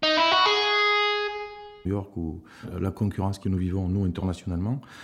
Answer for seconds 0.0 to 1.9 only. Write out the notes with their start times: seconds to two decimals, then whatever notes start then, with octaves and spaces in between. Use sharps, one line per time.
0.03 D#4
0.17 E4
0.31 F#4
0.46 G#4